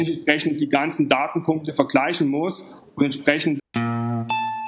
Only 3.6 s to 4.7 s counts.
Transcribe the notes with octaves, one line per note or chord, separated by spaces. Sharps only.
A#2
A5